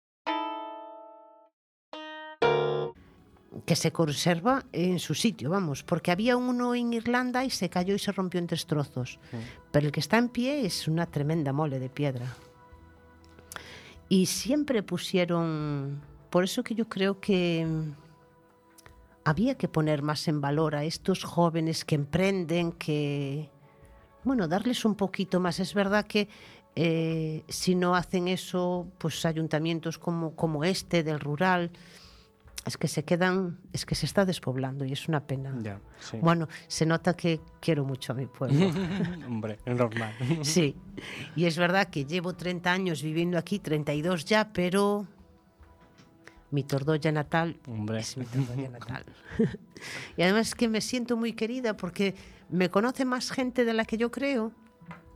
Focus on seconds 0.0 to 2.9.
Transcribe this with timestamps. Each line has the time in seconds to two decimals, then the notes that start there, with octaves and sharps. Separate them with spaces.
0.27 D#4 E4 A4
1.93 D#4
2.42 D2 B2 A#4 F5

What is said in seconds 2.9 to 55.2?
que se conserva en su sitio, vamos, porque había uno en Irlanda y se cayó y se rompió en tres trozos. Pero el que está en pie es una tremenda mole de piedra. Y siempre pusieron, por eso que yo creo que había que poner más en valor a estos jóvenes que emprenden, que, bueno, darles un poquito más. Es verdad que eh, si no hacen eso, pues ayuntamientos como, como este del rural, es que se quedan, es que se está despoblando y es una pena. Bueno, se nota que quiero mucho a mi pueblo. Hombre, es normal. sí, y es verdad que llevo 30 años viviendo aquí, 32 ya, pero mi Tordoya natal Hombre. es mi Tordoya natal. y además es que me siento muy querida porque me conoce más gente de la que yo creo